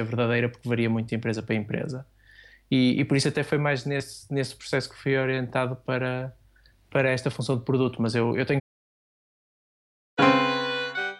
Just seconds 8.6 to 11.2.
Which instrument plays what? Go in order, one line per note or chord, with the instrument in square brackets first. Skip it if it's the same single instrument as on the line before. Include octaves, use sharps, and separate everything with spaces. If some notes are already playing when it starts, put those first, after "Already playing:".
[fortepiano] C#3 C4 [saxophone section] B4
[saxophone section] G3 F#5